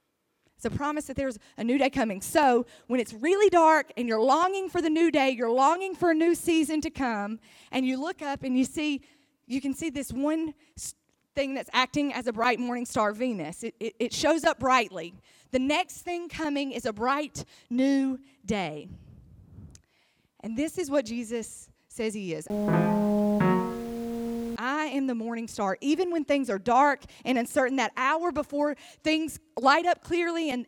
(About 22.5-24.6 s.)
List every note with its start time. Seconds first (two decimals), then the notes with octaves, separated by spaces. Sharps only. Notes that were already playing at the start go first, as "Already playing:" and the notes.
Already playing: G#3
22.68 E3
22.73 F3
23.40 F#3 A#3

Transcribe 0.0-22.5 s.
It's a promise that there's a new day coming. So, when it's really dark and you're longing for the new day, you're longing for a new season to come, and you look up and you see, you can see this one thing that's acting as a bright morning star, Venus. It, it, it shows up brightly. The next thing coming is a bright new day. And this is what Jesus says he is.